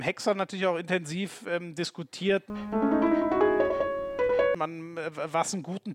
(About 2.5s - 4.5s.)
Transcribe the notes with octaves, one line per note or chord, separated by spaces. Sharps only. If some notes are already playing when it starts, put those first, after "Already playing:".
Already playing: G#3
A3
C#4
D#4
E4
D#4
E4
F#4
G#4
C#5
C#5
C#5
B4
B4
C#5